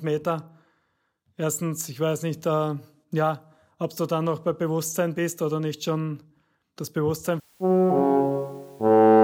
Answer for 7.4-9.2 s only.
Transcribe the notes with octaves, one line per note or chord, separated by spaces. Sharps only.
F#3
C#3
A2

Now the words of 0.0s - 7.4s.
Meter, erstens, ich weiß nicht, äh, ja, ob du dann noch bei Bewusstsein bist oder nicht schon das Bewusstsein